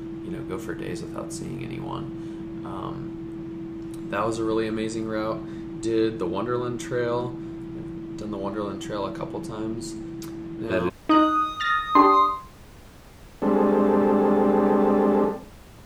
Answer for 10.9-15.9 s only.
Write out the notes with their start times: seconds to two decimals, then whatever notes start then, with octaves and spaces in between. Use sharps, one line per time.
11.09 D#4 D#6 F#6
11.60 F6 A6 A#6
11.95 D4 G4 C6
13.42 G3 G#3 C4 D4 A4